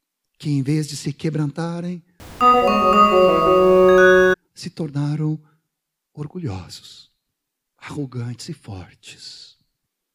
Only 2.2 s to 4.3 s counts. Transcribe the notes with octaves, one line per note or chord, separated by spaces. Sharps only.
B3 D#6
B3
F#3
G#3 C#6
F#3
G#3 D#6
F#3
E3
F#3
G#6
F#6